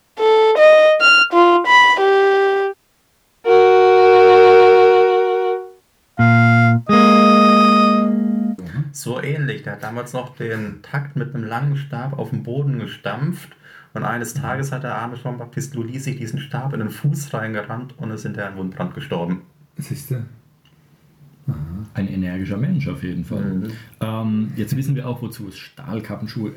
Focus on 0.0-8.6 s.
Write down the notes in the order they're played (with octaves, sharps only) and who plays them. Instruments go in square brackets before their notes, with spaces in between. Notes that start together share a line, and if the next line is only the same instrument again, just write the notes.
[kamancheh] A4
D#5
F6
F4
B5
G4
F#4 A#4
[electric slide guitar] A#2 [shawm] F5
[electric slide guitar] G#3 A#3 [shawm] D#5